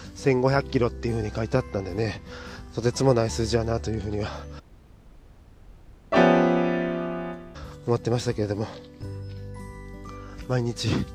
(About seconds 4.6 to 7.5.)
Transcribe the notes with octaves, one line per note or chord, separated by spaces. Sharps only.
F3 B3 C#4 G4 D5 E5